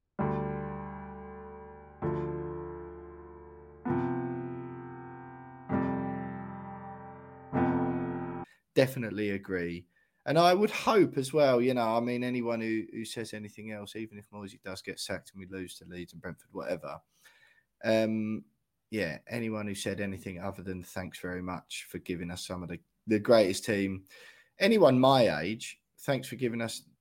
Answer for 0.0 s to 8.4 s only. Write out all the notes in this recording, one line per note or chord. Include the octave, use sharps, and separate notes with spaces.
D2 D3 G3
D2 D3 F3
C3 F3 B3
F2 C3 G3
F1 F2 C3 F3 B3